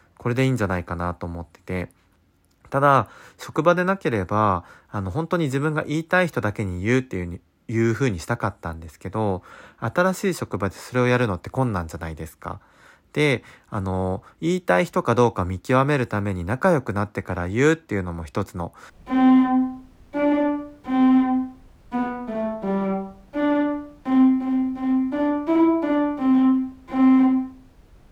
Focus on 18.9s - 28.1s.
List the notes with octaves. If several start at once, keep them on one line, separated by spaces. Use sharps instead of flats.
C4
D4
C4
B3
A3
G3
D4
C4
C4
C4
D4
E4
D4
C4
C4